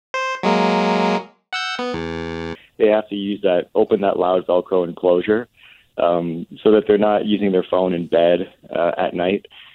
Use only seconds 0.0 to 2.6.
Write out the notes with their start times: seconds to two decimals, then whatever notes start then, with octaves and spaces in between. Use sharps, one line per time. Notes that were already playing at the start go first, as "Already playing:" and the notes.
0.14 C5
0.43 F#3 G#3 A#3
1.53 F#5 E6 G6
1.79 B3
1.94 E2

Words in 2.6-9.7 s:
they have to use that open that loud Velcro enclosure, um, so that they're not using their phone in bed uh, at night.